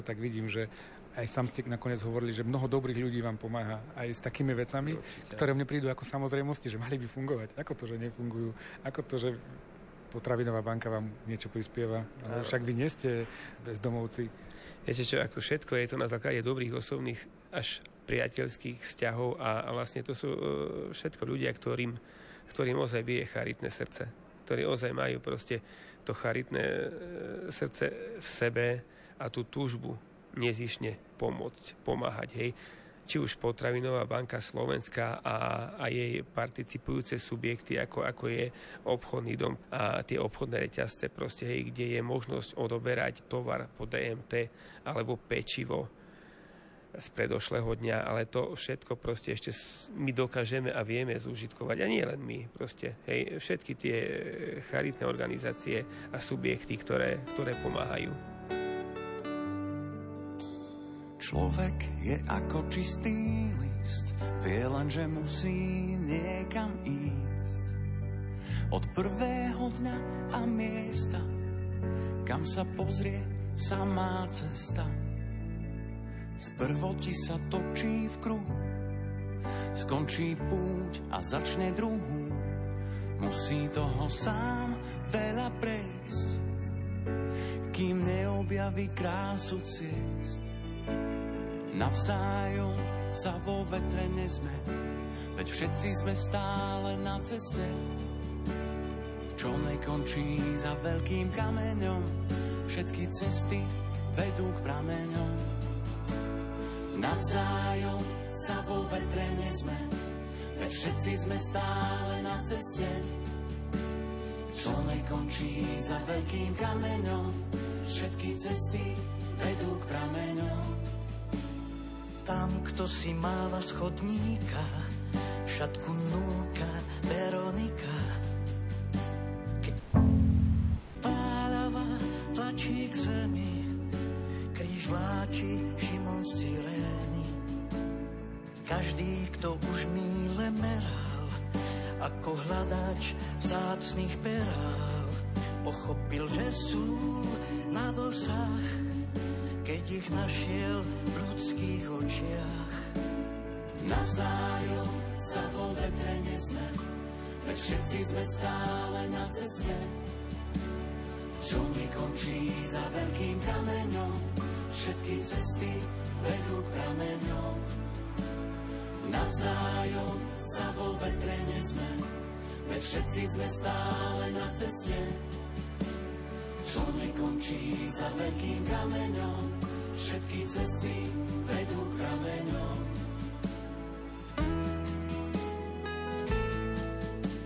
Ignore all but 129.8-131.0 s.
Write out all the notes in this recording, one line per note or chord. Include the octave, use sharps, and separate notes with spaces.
D1 F2 A3 C4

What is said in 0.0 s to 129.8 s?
tak vidím, že aj sám ste nakoniec hovorili, že mnoho dobrých ľudí vám pomáha aj s takými vecami, Určite. ktoré mne prídu ako samozrejmosti, že mali by fungovať. Ako to, že nefungujú? Ako to, že potravinová banka vám niečo prispieva? Ale však vy nie ste bezdomovci. Viete čo, ako všetko je to na základe dobrých osobných až priateľských vzťahov a, a vlastne to sú uh, všetko ľudia, ktorým, ktorým ozaj bije charitné srdce ktorí ozaj majú proste to charitné e, srdce v sebe a tú túžbu nezišne pomôcť, pomáhať. Hej. Či už Potravinová banka Slovenska a, a jej participujúce subjekty, ako, ako je obchodný dom a tie obchodné reťazce, proste, hej, kde je možnosť odoberať tovar po DMT alebo pečivo z predošlého dňa, ale to všetko proste ešte my dokážeme a vieme zúžitkovať. A nie len my, proste, hej, všetky tie charitné organizácie a subjekty, ktoré, ktoré pomáhajú. Človek je ako čistý list, vie len, že musí niekam ísť. Od prvého dňa a miesta, kam sa pozrie samá cesta Sprvo ti sa točí v kruhu, skončí púť a začne druhú. Musí toho sám veľa prejsť, kým neobjaví krásu ciest. Navzájom sa vo vetre nezme, veď všetci sme stále na ceste, čo nekončí za veľkým kameňom. Všetky cesty vedú k prameňom. Navzájom sa vo vetre nezme, veď všetci sme stále na ceste, čo nekončí za veľkým kameňom. Všetky cesty vedú k prameňom. Tam, kto si máva schodníka, šatku núka Veronika. Keď